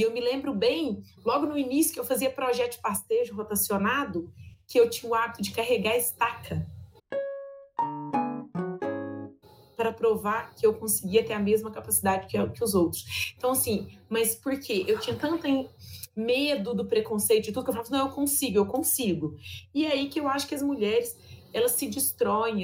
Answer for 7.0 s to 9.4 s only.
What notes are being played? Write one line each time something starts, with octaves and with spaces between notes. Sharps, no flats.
C#5
D3 A#5
D3 A3 B3 G#5
F3 F#3 F#4
G#2 C#4 E4 G#4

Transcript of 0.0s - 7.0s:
eu me lembro bem, logo no início que eu fazia projeto de pastejo rotacionado, que eu tinha o hábito de carregar estaca